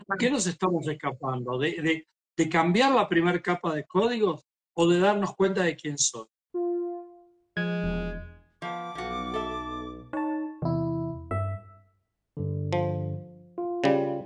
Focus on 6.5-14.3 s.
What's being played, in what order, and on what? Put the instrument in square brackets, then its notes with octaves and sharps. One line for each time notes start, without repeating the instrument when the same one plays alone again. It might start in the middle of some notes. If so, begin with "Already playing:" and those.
[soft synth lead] F4
[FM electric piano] F3 [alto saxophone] G#3 [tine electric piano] G#6
[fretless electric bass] E1
[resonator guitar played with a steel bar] F3 B3 [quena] D6
[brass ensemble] B1 [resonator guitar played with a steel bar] F3 F#4
[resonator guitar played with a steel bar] A4 E5
[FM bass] D#4 [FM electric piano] C#5 A5
[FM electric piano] E2 E4 [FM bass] C3
[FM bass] G2 [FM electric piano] E5
[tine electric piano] G2 D3
[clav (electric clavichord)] F3
[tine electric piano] F4
[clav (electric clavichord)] C#3 G3